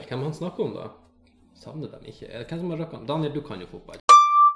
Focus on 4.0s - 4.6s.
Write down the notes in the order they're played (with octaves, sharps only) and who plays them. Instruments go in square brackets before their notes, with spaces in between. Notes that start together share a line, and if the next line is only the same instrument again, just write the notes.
[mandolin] D6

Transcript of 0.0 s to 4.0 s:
Hvem han snakker om, da? Savner dem ikke? Er det Hvem som har røkka Daniel, du kan jo fotball.